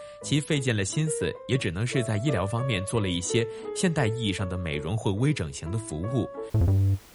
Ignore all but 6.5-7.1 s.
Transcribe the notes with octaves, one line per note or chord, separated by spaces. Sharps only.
A2
F2
G2